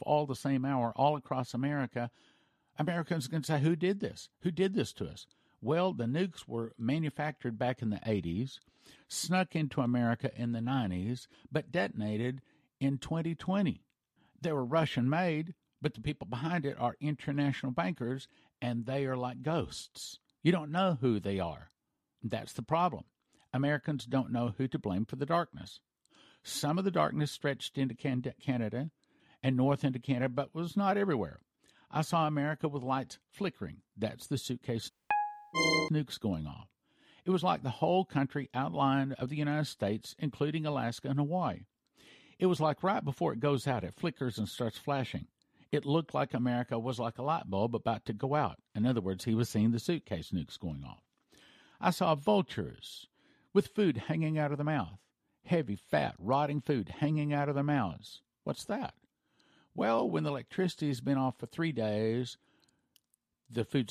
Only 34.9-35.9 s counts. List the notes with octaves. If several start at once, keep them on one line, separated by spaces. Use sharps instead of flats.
G#5
F#2 D#3 E3 C6 C7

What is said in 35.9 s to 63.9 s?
nukes going off. It was like the whole country outlined of the United States, including Alaska and Hawaii. It was like right before it goes out, it flickers and starts flashing. It looked like America was like a light bulb about to go out. In other words, he was seeing the suitcase nukes going off. I saw vultures with food hanging out of the mouth. Heavy, fat, rotting food hanging out of their mouths. What's that? Well, when the electricity's been off for three days, the food